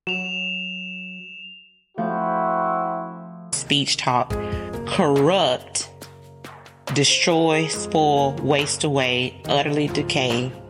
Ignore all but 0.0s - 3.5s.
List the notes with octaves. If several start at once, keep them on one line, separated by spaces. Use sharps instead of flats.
F#3 E7 F7
F3 A3 C4 E4 F#4 G6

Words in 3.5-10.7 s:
speech, talk, corrupt, destroy, spoil, waste away, utterly decay,